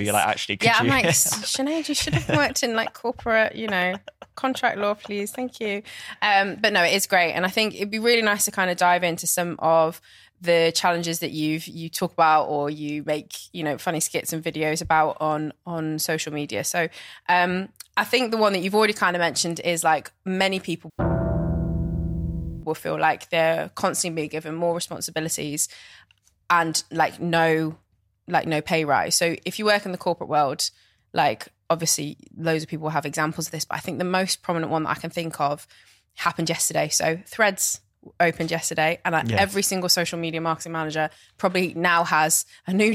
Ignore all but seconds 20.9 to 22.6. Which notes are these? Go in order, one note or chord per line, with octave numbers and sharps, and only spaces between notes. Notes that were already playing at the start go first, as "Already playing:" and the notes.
D#1 B1 E2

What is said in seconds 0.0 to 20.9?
You're like, actually, could Yeah, I'm you? like, Sinead, you should have worked in like corporate, you know, contract law, please. Thank you. Um, but no, it is great. And I think it'd be really nice to kind of dive into some of the challenges that you've you talk about or you make you know funny skits and videos about on on social media so um i think the one that you've already kind of mentioned is like many people